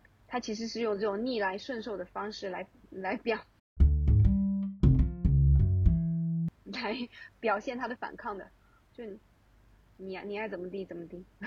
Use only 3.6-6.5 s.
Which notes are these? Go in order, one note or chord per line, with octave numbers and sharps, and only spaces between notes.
D2
G#2
G3
F1
F3
C#2
F#2
E3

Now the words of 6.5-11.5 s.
来表现他的反抗的，就你你爱怎么地怎么地，